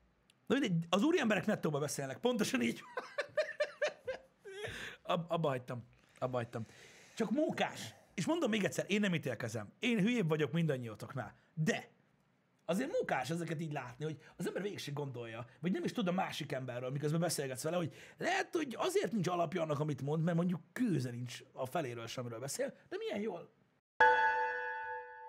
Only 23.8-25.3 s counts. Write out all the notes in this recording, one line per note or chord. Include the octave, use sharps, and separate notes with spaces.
B4 A5 F#6 G#6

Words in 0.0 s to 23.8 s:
Na mindegy, az úri emberek nettóba beszélnek, pontosan így. Ab, abba hagytam. Abba hagytam. Csak mókás. És mondom még egyszer, én nem ítélkezem. Én hülyébb vagyok mindannyiótoknál. De azért mókás ezeket így látni, hogy az ember végig se gondolja, vagy nem is tud a másik emberről, miközben beszélgetsz vele, hogy lehet, hogy azért nincs alapja annak, amit mond, mert mondjuk kőze nincs a feléről semmiről beszél, de milyen jól.